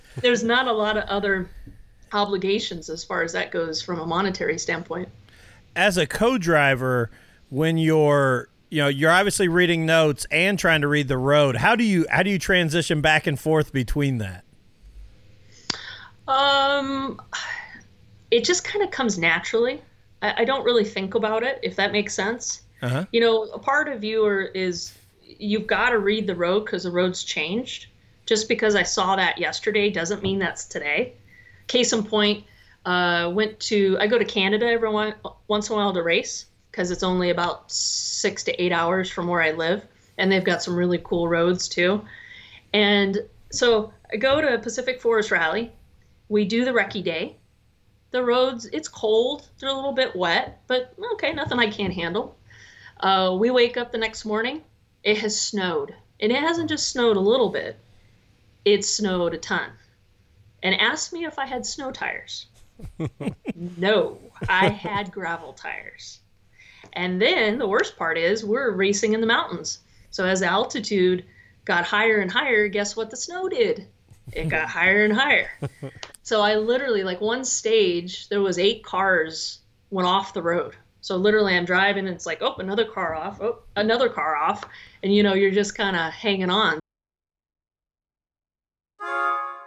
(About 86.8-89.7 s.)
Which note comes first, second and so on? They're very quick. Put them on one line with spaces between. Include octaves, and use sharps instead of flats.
G#4 F4 F5 C#5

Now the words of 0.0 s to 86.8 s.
there's not a lot of other obligations as far as that goes from a monetary standpoint. As a co-driver, when you're you know you're obviously reading notes and trying to read the road, how do you how do you transition back and forth between that? Um, it just kind of comes naturally. I, I don't really think about it, if that makes sense. Uh-huh. You know, a part of you are, is you've got to read the road because the road's changed. Just because I saw that yesterday doesn't mean that's today. Case in point, uh, went to I go to Canada every one, once in a while to race because it's only about six to eight hours from where I live, and they've got some really cool roads too. And so I go to Pacific Forest Rally. We do the recce day. The roads, it's cold. They're a little bit wet, but okay, nothing I can't handle. Uh, we wake up the next morning. It has snowed. And it hasn't just snowed a little bit, it snowed a ton. And asked me if I had snow tires. no, I had gravel tires. And then the worst part is we're racing in the mountains. So as the altitude got higher and higher, guess what the snow did? It got higher and higher. So I literally like one stage there was eight cars went off the road. So literally I'm driving and it's like, oh, another car off, oh, another car off, and you know, you're just kind of hanging on.